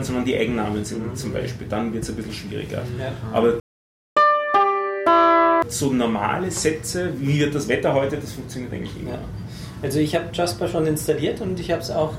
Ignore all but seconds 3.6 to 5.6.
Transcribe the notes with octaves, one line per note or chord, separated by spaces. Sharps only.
D5
G4
E4